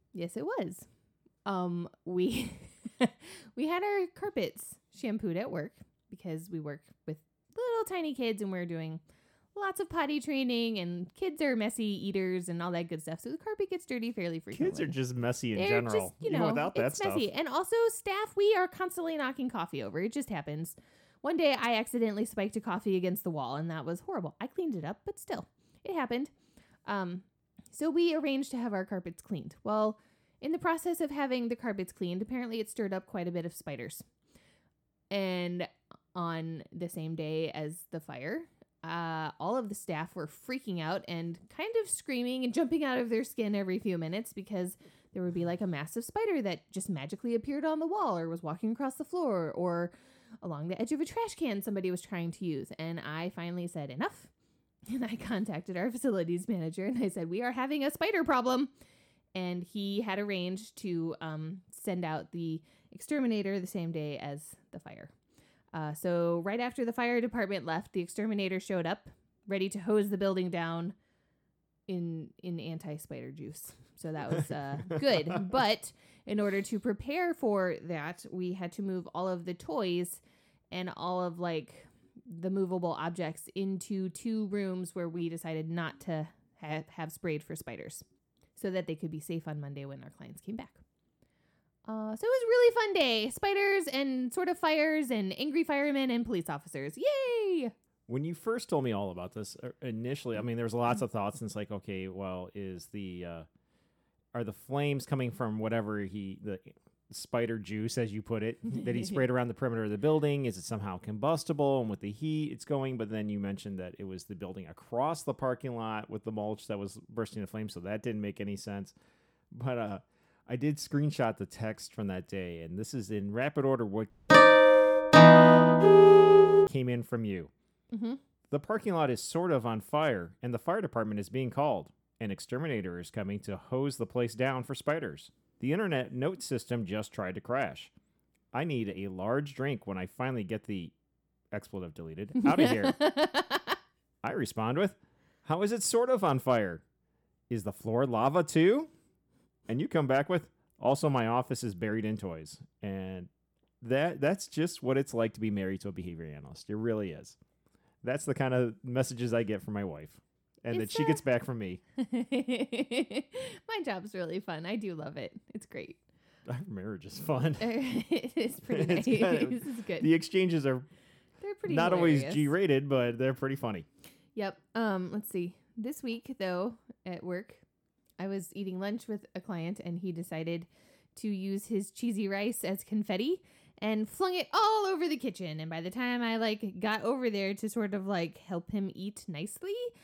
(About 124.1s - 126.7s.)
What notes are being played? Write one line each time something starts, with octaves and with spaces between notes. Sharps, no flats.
D#4 C5 D5
E3 B3 D#4 D#5
G4 G#4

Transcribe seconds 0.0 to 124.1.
yes it was um we we had our carpets shampooed at work because we work with little tiny kids and we're doing lots of potty training and kids are messy eaters and all that good stuff so the carpet gets dirty fairly frequently Kids are just messy in They're general. just, you even know, without that it's stuff. messy. And also, staff, we are constantly knocking coffee over. It just happens. One day, I accidentally spiked a coffee against the wall, and that was horrible. I cleaned it up, but still, it happened. Um, so we arranged to have our carpets cleaned. Well, in the process of having the carpets cleaned, apparently it stirred up quite a bit of spiders. And on the same day as the fire, uh, all of the staff were freaking out and kind of screaming and jumping out of their skin every few minutes because there would be like a massive spider that just magically appeared on the wall or was walking across the floor or along the edge of a trash can somebody was trying to use. And I finally said, enough. And I contacted our facilities manager and I said, we are having a spider problem. And he had arranged to um, send out the exterminator the same day as the fire. Uh, so right after the fire department left, the exterminator showed up, ready to hose the building down in in anti spider juice. So that was uh, good. But in order to prepare for that, we had to move all of the toys and all of like the movable objects into two rooms where we decided not to ha- have sprayed for spiders, so that they could be safe on Monday when our clients came back. Uh, so it was a really fun day. Spiders and sort of fires and angry firemen and police officers. Yay! When you first told me all about this uh, initially, I mean, there was lots of thoughts, and it's like, okay, well, is the uh, are the flames coming from whatever he the spider juice, as you put it, that he sprayed around the perimeter of the building? Is it somehow combustible, and with the heat, it's going? But then you mentioned that it was the building across the parking lot with the mulch that was bursting into flames, so that didn't make any sense. But uh, I did screenshot the text from that day, and this is in rapid order what